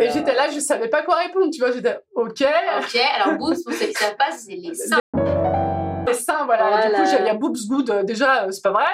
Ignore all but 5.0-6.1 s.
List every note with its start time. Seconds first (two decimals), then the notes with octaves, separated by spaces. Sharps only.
5.14 F#1 F#2 E3 C#5
5.26 D5
5.36 E5
5.44 F#5
5.54 G5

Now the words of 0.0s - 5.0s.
Et j'étais là, je savais pas quoi répondre, tu vois. J'étais, ok. Ok, alors boobs, pour ceux qui savent pas, c'est les seins.